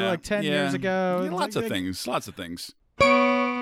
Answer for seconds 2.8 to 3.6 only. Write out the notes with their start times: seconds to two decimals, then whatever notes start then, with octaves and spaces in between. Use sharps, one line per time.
3.01 B3 C#5 C#6 D7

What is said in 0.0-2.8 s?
like ten yeah. years ago? Yeah, lots Like- of things. Lots of things.